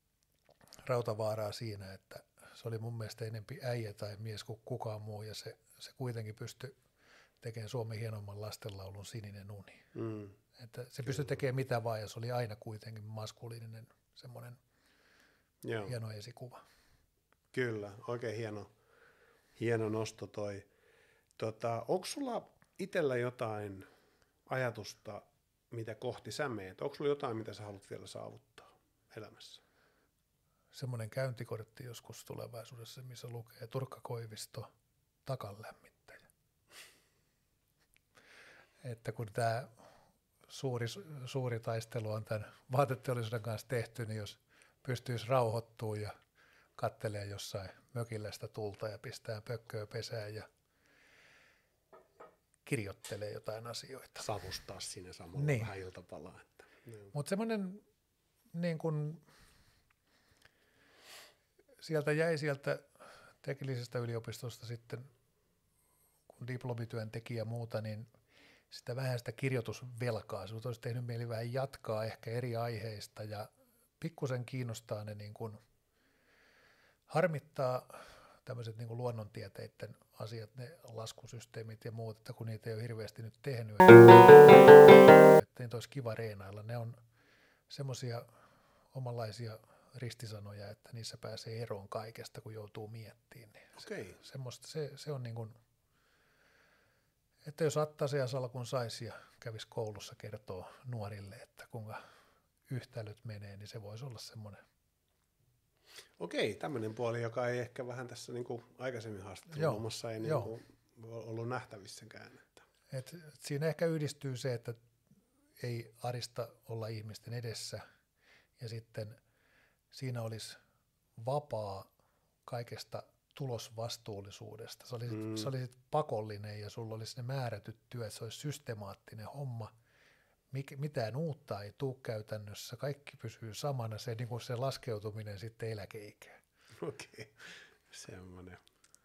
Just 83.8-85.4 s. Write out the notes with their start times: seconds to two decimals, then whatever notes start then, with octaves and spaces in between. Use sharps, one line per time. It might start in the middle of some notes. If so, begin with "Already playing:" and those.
Already playing: F#3
83.88 A#2
84.08 F#3 B3
84.28 D3
84.48 G3 C4
84.68 D3
84.88 G3 C4
85.08 D#3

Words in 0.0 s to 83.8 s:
Rautavaaraa siinä, että se oli mun mielestä enempi äijä tai mies kuin kukaan muu, ja se, se kuitenkin pystyi tekemään Suomen hienomman lastenlaulun Sininen uni. Mm. Että se pystyi tekemään mitä vaan, ja se oli aina kuitenkin maskuliininen semmoinen Joo. hieno esikuva. Kyllä, oikein hieno, hieno nosto toi. Tota, onko sulla itsellä jotain ajatusta, mitä kohti sä meet? Onko sulla jotain, mitä sä haluat vielä saavuttaa elämässä? Semmoinen käyntikortti joskus tulevaisuudessa, missä lukee Turkka Koivisto takanlämmittäjä. Että kun tämä suuri, suuri taistelu on tämän vaateteollisuuden kanssa tehty, niin jos pystyisi rauhoittua ja kattelee jossain mökillä sitä tulta ja pistää pökköä pesään ja kirjoittelee jotain asioita. Savustaa sinne samalla niin. vähän iltapalaa. Että, Mutta semmoinen niin kuin sieltä jäi sieltä teknillisestä yliopistosta sitten, kun diplomityön teki ja muuta, niin sitä vähän sitä kirjoitusvelkaa. Sinut olisi tehnyt mieli vähän jatkaa ehkä eri aiheista ja pikkusen kiinnostaa ne niin kuin, harmittaa tämmöiset niin kuin luonnontieteiden asiat, ne laskusysteemit ja muut, että kun niitä ei ole hirveästi nyt tehnyt,